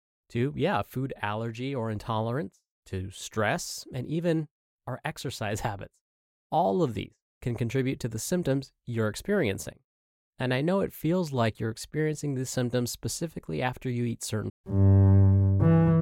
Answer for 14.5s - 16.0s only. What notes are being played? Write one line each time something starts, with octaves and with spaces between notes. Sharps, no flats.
G2
E3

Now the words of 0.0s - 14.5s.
to, yeah, food allergy or intolerance to stress and even our exercise habits. All of these can contribute to the symptoms you're experiencing. And I know it feels like you're experiencing these symptoms specifically after you eat certain